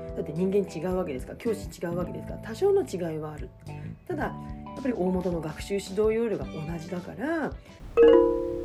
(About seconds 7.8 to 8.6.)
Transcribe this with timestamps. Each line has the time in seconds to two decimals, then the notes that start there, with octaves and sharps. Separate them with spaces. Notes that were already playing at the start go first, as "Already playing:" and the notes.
7.97 A#4
8.03 D#4
8.08 C5
8.13 F4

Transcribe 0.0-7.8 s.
だって人間違うわけですから教師違うわけですから多少の違いはある。ただやっぱり大元の学習指導要領が同じだから